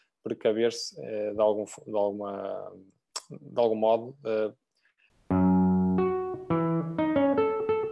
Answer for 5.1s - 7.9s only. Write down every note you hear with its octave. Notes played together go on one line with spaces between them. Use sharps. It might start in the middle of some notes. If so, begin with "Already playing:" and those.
F#2
F#4
E3
D#4
C#4
A4
A4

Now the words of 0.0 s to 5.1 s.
precaver-se uh, de, algum, de, alguma, de algum modo uh,